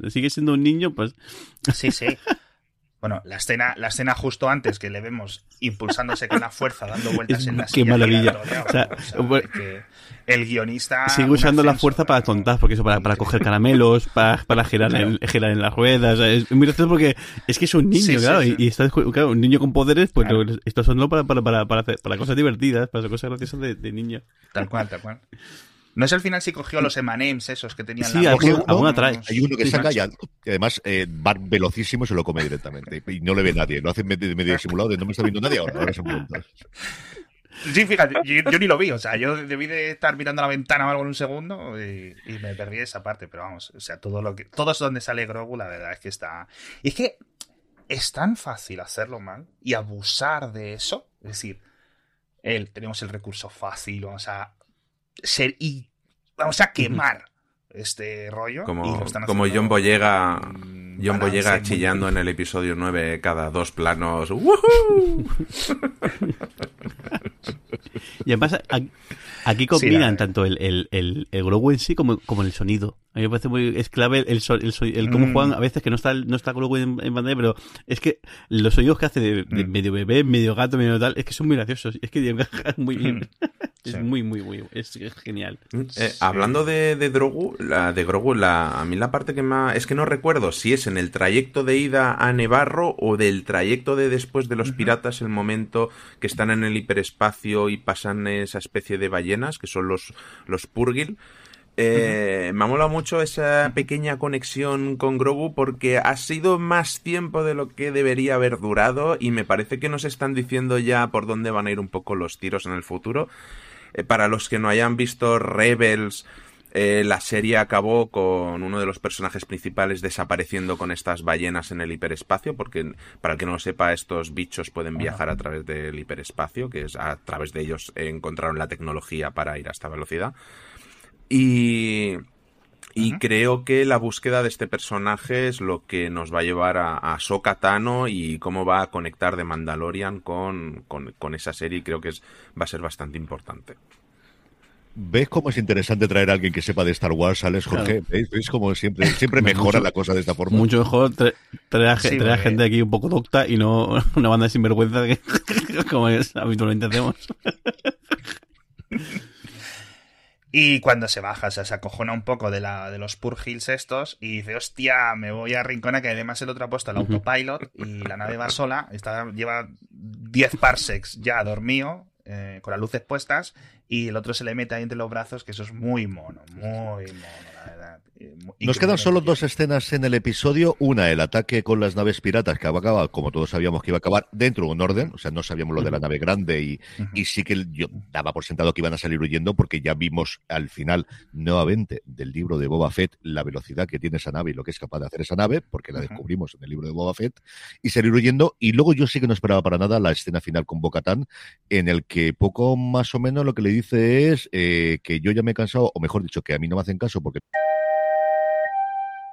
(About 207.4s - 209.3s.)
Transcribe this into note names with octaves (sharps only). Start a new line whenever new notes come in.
D#5 G5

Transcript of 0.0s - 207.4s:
Sigue siendo un niño, pues. Sí, sí. Bueno, la escena, la escena justo antes que le vemos impulsándose con la fuerza, dando vueltas en la Qué silla. maravilla. giratoria, O sea, o sea, bueno, que el guionista. Sigue usando la fuerza para ¿no? tontar, porque eso, para, para coger caramelos, para, para girar, en, girar en las ruedas. o sea, es muy gracioso porque es que es un niño, Sí, sí, claro, sí. y, y está, claro, un niño con poderes, pues Claro. esto son para, para, para, para, hacer- para cosas divertidas, para cosas graciosas de, de niño. Tal cual, tal cual. No sé al final si cogió los emanems esos que tenían Sí, la alguna unos- trae. Hay uno que Sí, saca que además eh, va velocísimo y se lo come directamente. Y no le ve nadie. Lo hace medio, medio disimulado de no me está viendo nadie ahora. Ahora pregunta. Sí, fíjate, yo, yo ni lo vi, o sea, yo debí de estar mirando a la ventana o algo en un segundo y, y me perdí esa parte, pero vamos, o sea, todo lo que, todos donde sale Grogu, la verdad es que está, y es que es tan fácil hacerlo mal y abusar de eso, es decir, él, tenemos el recurso fácil, vamos a ser y vamos a quemar este rollo. y Como, lo están como John Boyega, John Boyega chillando en el episodio 9 cada dos planos. ¡Woohoo! Y además, aquí combinan tanto el, el, el, el Grogu en sí como, como el sonido. A mí me parece muy, es clave el, so- el, so- el cómo Mm. juegan, a veces que no está, el- no está Grogu en, en pantalla, pero es que los sonidos que hace de, de Mm. medio bebé, medio gato, medio tal, es que son muy graciosos. Es que muy bien. Es Sí. muy, muy, muy, es, es genial. Eh, hablando de, de Grogu, la, de Grogu, la, a mí la parte que más... Es que no recuerdo si es en el trayecto de ida a Nevarro o del trayecto de después de los piratas, el momento que están en el hiperespacio y pasan esa especie de ballenas, que son los, los Purgil. Eh, Me ha molado mucho esa pequeña conexión con Grogu porque ha sido más tiempo de lo que debería haber durado y me parece que nos están diciendo ya por dónde van a ir un poco los tiros en el futuro. Eh, para los que no hayan visto Rebels, eh, la serie acabó con uno de los personajes principales desapareciendo con estas ballenas en el hiperespacio, porque para el que no lo sepa, estos bichos pueden viajar a través del hiperespacio, que es a través de ellos encontraron la tecnología para ir a esta velocidad. Y, y creo que la búsqueda de este personaje es lo que nos va a llevar a, a Ahsoka Tano y cómo va a conectar de Mandalorian con, con, con esa serie. Y creo que es, va a ser bastante importante. ¿Ves cómo es interesante traer a alguien que sepa de Star Wars, Alex, Jorge? ¿Veis? ¿Veis cómo siempre, siempre mejora Mucho- la cosa de esta forma? Mucho mejor tra- traer a, ge- Sí, gente aquí un poco docta y no una banda de sinvergüenza que, como es, habitualmente hacemos. Y cuando se baja, o sea, se acojona un poco de, la, de los Pur Hills estos y dice, hostia, me voy a Rincona, que además el otro ha puesto el autopilot y la nave va sola, está, lleva 10 parsecs ya dormido, eh, con las luces puestas, y el otro se le mete ahí entre los brazos, que eso es muy mono, muy mono, la verdad. Nos quedan solo dos escenas en el episodio. Una, el ataque con las naves piratas, que acaba, como todos sabíamos que iba a acabar, dentro de un orden. O sea, no sabíamos lo de la nave grande y, sí que yo daba por sentado que iban a salir huyendo porque ya vimos al final, nuevamente, del libro de Boba Fett, la velocidad que tiene esa nave y lo que es capaz de hacer esa nave, porque la descubrimos en el libro de Boba Fett, y salir huyendo. Y luego yo sí que no esperaba para nada la escena final con Bocatán, en el que poco más o menos lo que le dice es eh, que yo ya me he cansado, o mejor dicho, que a mí no me hacen caso porque